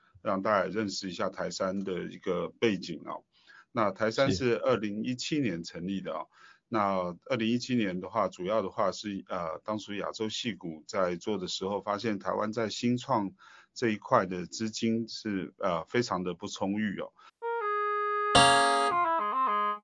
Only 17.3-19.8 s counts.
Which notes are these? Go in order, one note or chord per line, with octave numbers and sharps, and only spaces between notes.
A#4
G#4
A#3 C#4
F4
E4
G#3
C4
G#3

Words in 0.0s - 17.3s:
让大家认识一下台山的一个背景哦。那台山是二零一七年成立的哦。那二零一七年的话，主要的话是呃当初亚洲戏股在做的时候，发现台湾在新创这一块的资金是呃非常的不充裕哦。